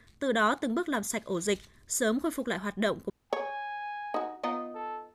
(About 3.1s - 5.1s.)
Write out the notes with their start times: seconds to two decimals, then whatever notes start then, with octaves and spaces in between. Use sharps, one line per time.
3.33 C#5 G#5
4.14 D#4 F#4
4.43 B3 D#4 F4
4.74 A4